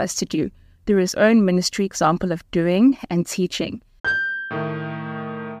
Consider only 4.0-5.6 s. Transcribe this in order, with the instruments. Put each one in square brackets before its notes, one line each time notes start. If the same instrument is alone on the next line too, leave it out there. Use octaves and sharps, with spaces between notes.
[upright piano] G6
[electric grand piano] A2 D#3 A3